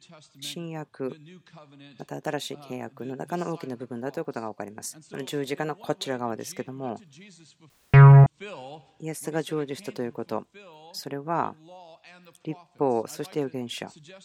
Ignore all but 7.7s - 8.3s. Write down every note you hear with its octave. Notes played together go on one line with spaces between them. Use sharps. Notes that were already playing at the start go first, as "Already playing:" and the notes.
C#3